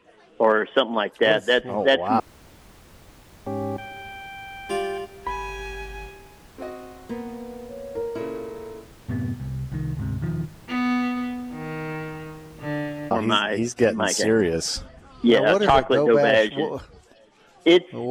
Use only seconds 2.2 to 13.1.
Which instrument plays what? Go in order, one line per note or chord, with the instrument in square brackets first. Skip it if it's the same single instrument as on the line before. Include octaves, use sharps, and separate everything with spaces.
[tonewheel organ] G#2 C#4 G4
G5
[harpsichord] G3 F4
[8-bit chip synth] G1 [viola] G4 G#5 [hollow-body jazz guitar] B5
[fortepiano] C4 F#4 D#5
[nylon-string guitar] A#3 B3
[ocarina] C#5
[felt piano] A#4
[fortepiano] A#2 C#3 [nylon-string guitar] E4 [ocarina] A4
[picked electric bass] F#2 A2 C3 B3
C2
C2 D#3
D2 G#2 C3
E1 D#3 F3
[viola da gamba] B3
D#3
D3